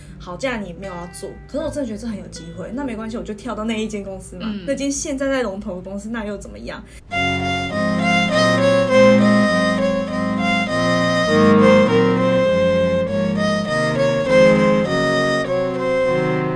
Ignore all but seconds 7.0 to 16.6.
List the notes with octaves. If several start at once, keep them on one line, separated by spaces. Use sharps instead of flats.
F#2 C#3 F#3 F5
F5
G#2 F3 C4 D#5
F5
A#2 F#3 C4 D#5
C#5
A#2 G#3 C4 C5
D#5
G#2 F#3 C4
C#5
G#2 F#3 C4 D#5
F5
A#2 F3 C4 D#5
G#2 D#3 F#3 A#3
C5
A#2 F#3 C4 A#4
C5
F#2 F3 G#3
G#2 F3 A#3 C#5
D#5
C3 D#3 A#3 D#5
C#5
F2 D#3 G#3 C4 C5
C5
C#3 F#3 A#3 D#5
C3 F#3 C4 C#5
C5
C3 D#3 F#3 C4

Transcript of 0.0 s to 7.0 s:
好，既然你没有要做，可是我真的觉得这很有机会，那没关系，我就跳到那一间公司嘛，嗯、那间现在在龙头的公司，那又怎么样？